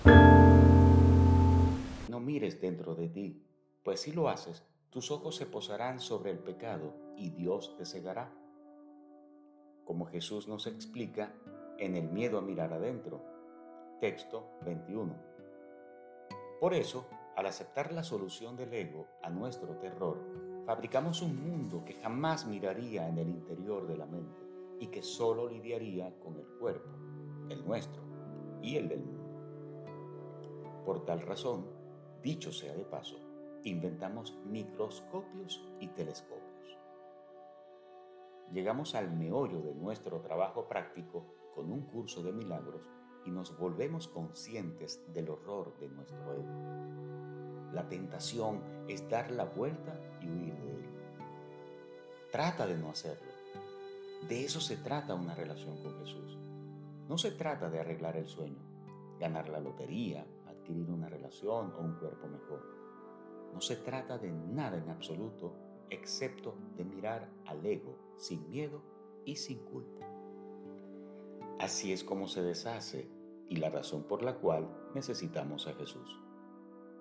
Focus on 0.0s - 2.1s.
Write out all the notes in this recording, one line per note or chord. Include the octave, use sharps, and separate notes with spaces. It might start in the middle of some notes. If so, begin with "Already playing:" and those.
F1 A3 A#3 D4 G#6